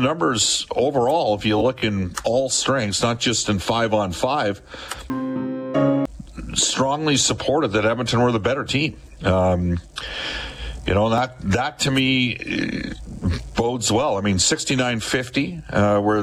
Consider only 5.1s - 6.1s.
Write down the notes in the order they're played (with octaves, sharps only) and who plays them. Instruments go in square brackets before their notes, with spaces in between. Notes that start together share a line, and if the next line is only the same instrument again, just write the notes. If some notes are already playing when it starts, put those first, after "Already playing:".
Already playing: [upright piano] C3 C5
C3
C#3 C#5 D#5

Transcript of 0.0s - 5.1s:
numbers overall, if you look in all strengths, not just in five on five,